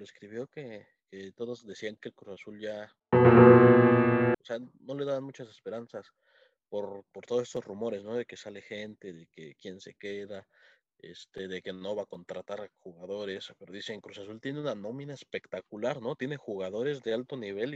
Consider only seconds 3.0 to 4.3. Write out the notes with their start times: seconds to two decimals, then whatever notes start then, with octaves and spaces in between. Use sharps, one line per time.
3.13 B2
3.25 A#2
3.37 B2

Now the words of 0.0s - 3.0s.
lo escribió, que, todos decían que el Cruz Azul ya,